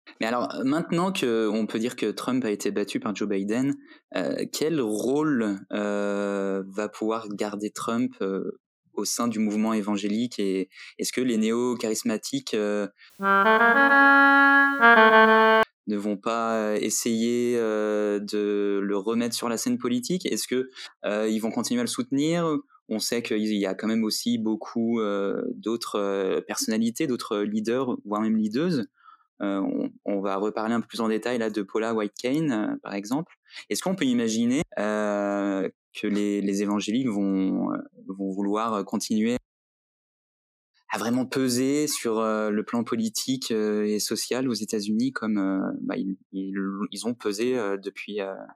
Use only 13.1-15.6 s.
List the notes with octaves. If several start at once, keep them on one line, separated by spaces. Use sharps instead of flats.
G3
A3
A#3
C#4
C#4
A#3
A3
A3
A3